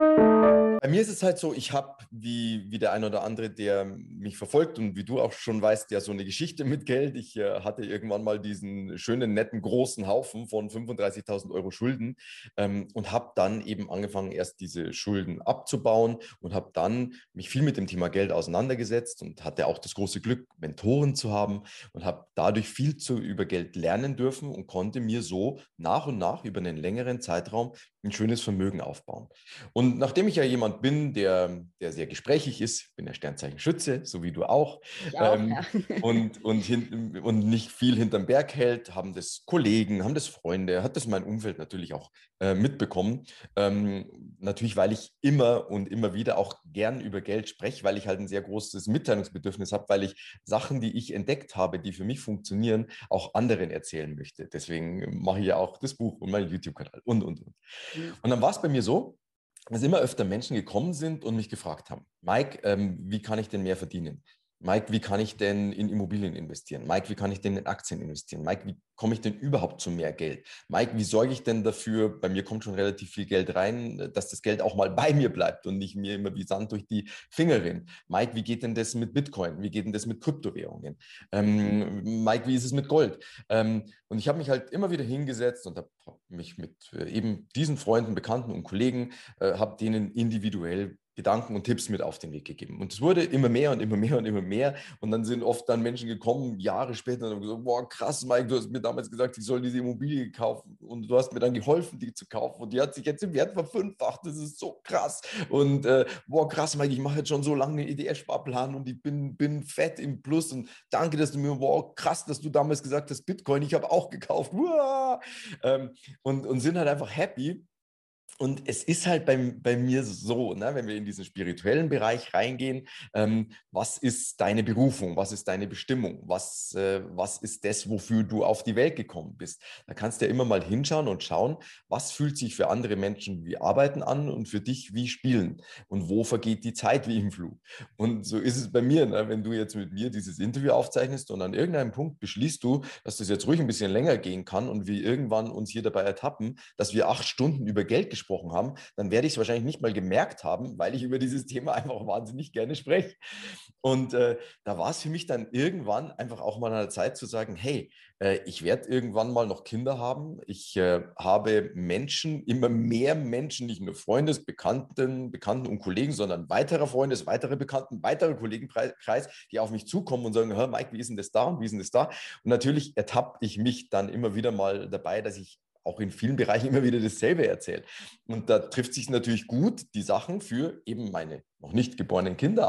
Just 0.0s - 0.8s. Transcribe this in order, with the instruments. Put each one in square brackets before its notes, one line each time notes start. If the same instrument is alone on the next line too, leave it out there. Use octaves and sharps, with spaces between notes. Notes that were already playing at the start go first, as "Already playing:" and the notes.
Already playing: [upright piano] D#4
A3
D5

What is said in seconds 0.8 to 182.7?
Bei mir ist es halt so, ich habe, wie, wie der ein oder andere, der mich verfolgt und wie du auch schon weißt, ja so eine Geschichte mit Geld. Ich äh, hatte irgendwann mal diesen schönen, netten, großen Haufen von 35.000 Euro Schulden ähm, und habe dann eben angefangen, erst diese Schulden abzubauen und habe dann mich viel mit dem Thema Geld auseinandergesetzt und hatte auch das große Glück, Mentoren zu haben und habe dadurch viel zu über Geld lernen dürfen und konnte mir so nach und nach über einen längeren Zeitraum ein schönes Vermögen aufbauen. Und nachdem ich ja jemand jemand bin, der, der sehr gesprächig ist, bin der Sternzeichen Schütze, so wie du auch, auch ähm, ja. und, und, hin, und nicht viel hinterm Berg hält, haben das Kollegen, haben das Freunde, hat das mein Umfeld natürlich auch äh, mitbekommen. Ähm, natürlich, weil ich immer und immer wieder auch gern über Geld spreche, weil ich halt ein sehr großes Mitteilungsbedürfnis habe, weil ich Sachen, die ich entdeckt habe, die für mich funktionieren, auch anderen erzählen möchte. Deswegen mache ich ja auch das Buch und meinen YouTube-Kanal und, und, und. Mhm. Und dann war es bei mir so, dass immer öfter Menschen gekommen sind und mich gefragt haben, Mike, ähm, wie kann ich denn mehr verdienen? Mike, wie kann ich denn in Immobilien investieren? Mike, wie kann ich denn in Aktien investieren? Mike, wie komme ich denn überhaupt zu mehr Geld? Mike, wie sorge ich denn dafür, bei mir kommt schon relativ viel Geld rein, dass das Geld auch mal bei mir bleibt und nicht mir immer wie Sand durch die Finger rinnt? Mike, wie geht denn das mit Bitcoin? Wie geht denn das mit Kryptowährungen? Ähm, Mike, wie ist es mit Gold? Ähm, und ich habe mich halt immer wieder hingesetzt und habe mich mit äh, eben diesen Freunden, Bekannten und Kollegen, äh, habe denen individuell Gedanken und Tipps mit auf den Weg gegeben. Und es wurde immer mehr und immer mehr und immer mehr. Und dann sind oft dann Menschen gekommen, Jahre später, und haben gesagt, boah, krass, Mike, du hast mir damals gesagt, ich soll diese Immobilie kaufen. Und du hast mir dann geholfen, die zu kaufen. Und die hat sich jetzt im Wert verfünffacht. Das ist so krass. Und äh, boah, krass, Mike, ich mache jetzt schon so lange einen EDS-Sparplan und ich bin, bin fett im Plus. Und danke, dass du mir, boah, krass, dass du damals gesagt hast, Bitcoin, ich habe auch gekauft. Ähm, und, und sind halt einfach happy und es ist halt bei, bei mir so, ne, wenn wir in diesen spirituellen Bereich reingehen, ähm, was ist deine Berufung, was ist deine Bestimmung, was, äh, was ist das, wofür du auf die Welt gekommen bist. Da kannst du ja immer mal hinschauen und schauen, was fühlt sich für andere Menschen wie Arbeiten an und für dich wie Spielen und wo vergeht die Zeit wie im Flug. Und so ist es bei mir, ne, wenn du jetzt mit mir dieses Interview aufzeichnest und an irgendeinem Punkt beschließt du, dass das jetzt ruhig ein bisschen länger gehen kann und wir irgendwann uns hier dabei ertappen, dass wir acht Stunden über Geld gesprochen haben, dann werde ich es wahrscheinlich nicht mal gemerkt haben, weil ich über dieses Thema einfach wahnsinnig gerne spreche. Und äh, da war es für mich dann irgendwann einfach auch mal an der Zeit zu sagen, hey, äh, ich werde irgendwann mal noch Kinder haben. Ich äh, habe Menschen, immer mehr Menschen, nicht nur Freundes, Bekannten, Bekannten und Kollegen, sondern weiterer Freundes, weitere Bekannten, weitere Kollegenkreis, die auf mich zukommen und sagen, Hör, Mike, wie ist denn das da und wie ist denn das da? Und natürlich ertappe ich mich dann immer wieder mal dabei, dass ich auch in vielen Bereichen immer wieder dasselbe erzählt. Und da trifft sich natürlich gut, die Sachen für eben meine noch nicht geborenen Kinder,